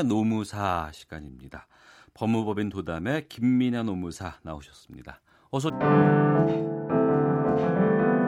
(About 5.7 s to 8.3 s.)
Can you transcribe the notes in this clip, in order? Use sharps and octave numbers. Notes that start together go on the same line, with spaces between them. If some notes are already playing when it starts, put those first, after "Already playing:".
Already playing: C3 G3 D4 C5
D3 G3 D4 A4 C5
E3
D3
E3 A3 E4
C3 E3 A3 E4
D3
E3
D3 A3 C4 F4
E3
G3
A3
A3 B3 C4 F4